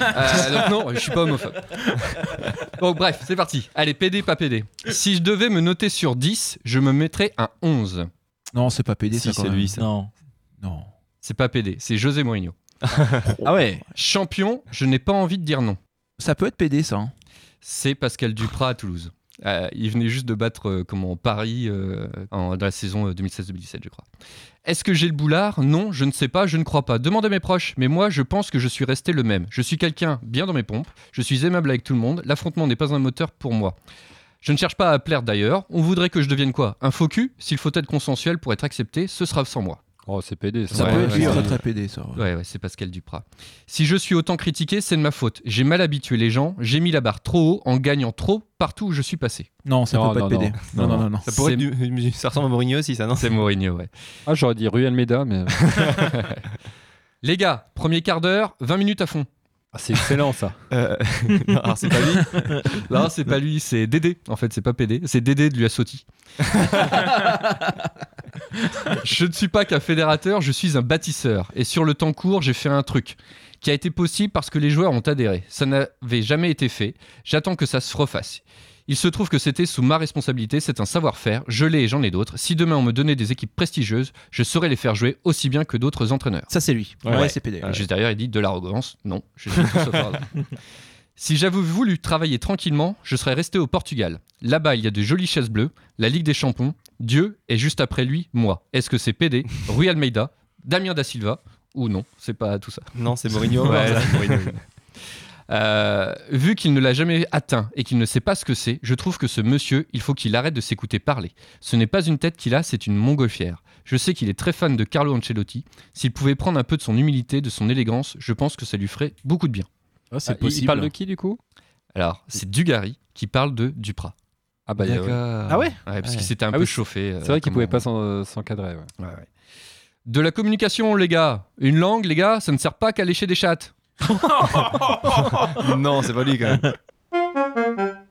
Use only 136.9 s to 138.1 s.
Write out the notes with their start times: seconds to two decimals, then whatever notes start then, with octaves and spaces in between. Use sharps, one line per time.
137.13 F4
137.35 C#4
137.56 A#3
137.77 G3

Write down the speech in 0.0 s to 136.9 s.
Donc non, je suis pas homophobe. Donc bref, c'est parti. Allez, PD, pas PD. Si je devais me noter sur 10, je me mettrais un 11. Non, c'est pas PD, Si, c'est lui, ça. Non. Non. C'est pas PD, c'est José Mourinho. ah ouais Champion, je n'ai pas envie de dire non. Ça peut être PD, ça. hein. C'est Pascal Duprat à Toulouse. Euh, il venait juste de battre euh, comment, Paris euh, en, dans la saison euh, 2016-2017, je crois. Est-ce que j'ai le boulard? Non, je ne sais pas, je ne crois pas. Demande à mes proches, mais moi, je pense que je suis resté le même. Je suis quelqu'un bien dans mes pompes, je suis aimable avec tout le monde, l'affrontement n'est pas un moteur pour moi. Je ne cherche pas à plaire d'ailleurs. On voudrait que je devienne quoi? Un faux cul? S'il faut être consensuel pour être accepté, ce sera sans moi. Oh, c'est PD. Ça peut être très, très PD, ça. Ouais, ouais, c'est Pascal Duprat. Si je suis autant critiqué, c'est de ma faute. J'ai mal habitué les gens, j'ai mis la barre trop haut en gagnant trop partout où je suis passé. Non, ça peut pas être PD. Non, non, non, non. Ça, pourrait C'est- être du- ça ressemble à Mourinho aussi, ça, non? C'est Mourinho, ouais. Ah, j'aurais dit Rue Almeida, mais. Les gars, premier quart d'heure, 20 minutes à fond. Ah, c'est excellent ça. Euh, non, alors, c'est pas lui. non, c'est pas lui, c'est Dédé. En fait, c'est pas PD, c'est Dédé de Luasotti. je ne suis pas qu'un fédérateur, je suis un bâtisseur. Et sur le temps court, j'ai fait un truc qui a été possible parce que les joueurs ont adhéré. Ça n'avait jamais été fait. J'attends que ça se refasse. Il se trouve que c'était sous ma responsabilité, c'est un savoir-faire, je l'ai et j'en ai d'autres. Si demain on me donnait des équipes prestigieuses, je saurais les faire jouer aussi bien que d'autres entraîneurs. Ça c'est lui. Ouais, c'est PD. Juste derrière, il dit de l'arrogance. Non, je suis tout sauf. Si j'avais voulu travailler tranquillement, je serais resté au Portugal. Là-bas, il y a de jolies chaises bleues, la Ligue des Champions, Dieu, et juste après lui, moi. Est-ce que c'est PD, Rui Almeida, Damien Da Silva, ou non? C'est pas tout ça. Non, c'est Mourinho. Ouais, Ouais, c'est Mourinho. Euh, vu qu'il ne l'a jamais atteint et qu'il ne sait pas ce que c'est, je trouve que ce monsieur, il faut qu'il arrête de s'écouter parler. Ce n'est pas une tête qu'il a, c'est une montgolfière. Je sais qu'il est très fan de Carlo Ancelotti. S'il pouvait prendre un peu de son humilité, de son élégance, je pense que ça lui ferait beaucoup de bien. c'est Ah, il- Il possible. parle de qui du coup? Alors, c'est Dugarry qui parle de Duprat. Ah bah, il y a- D'accord. Ah ouais parce Ouais. qu'il s'était un Ah peu oui, chauffé. euh, C'est vrai qu'il pouvait on- pas s'en- s'encadrer. ouais. Ouais, ouais. De la communication, les gars. Une langue, les gars, ça ne sert pas qu'à lécher des chattes. non, c'est pas lui quand même.